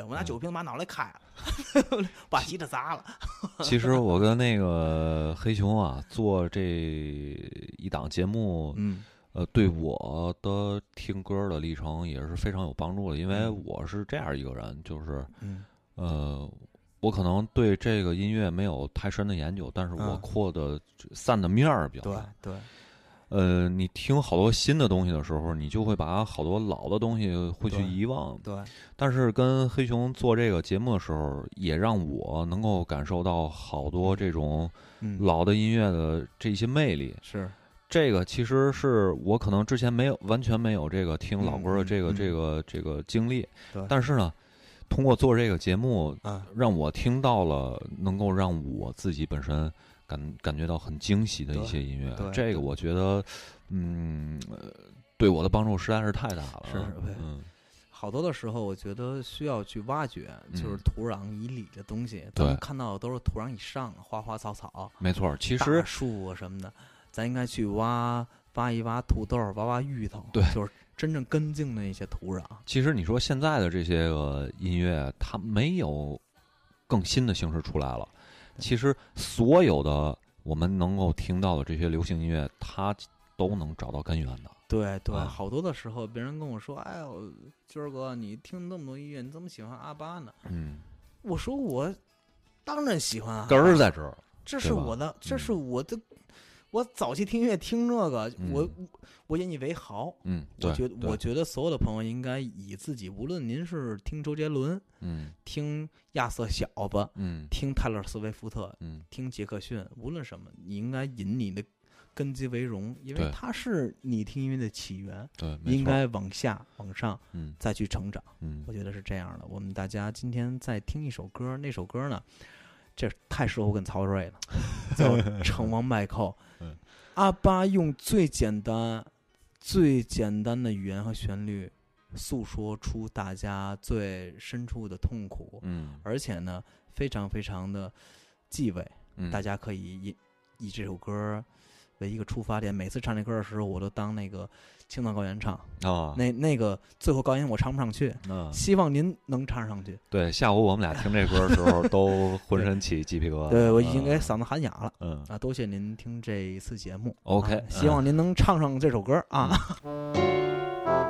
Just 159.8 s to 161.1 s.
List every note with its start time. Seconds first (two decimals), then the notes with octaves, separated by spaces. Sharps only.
159.84 D3
160.14 F4 F#4 C#5
160.85 F2 C3 E4